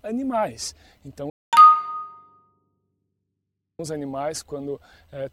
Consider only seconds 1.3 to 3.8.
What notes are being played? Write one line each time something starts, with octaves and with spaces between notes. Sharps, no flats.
A#5 D#6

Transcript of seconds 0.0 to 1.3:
animais. Então,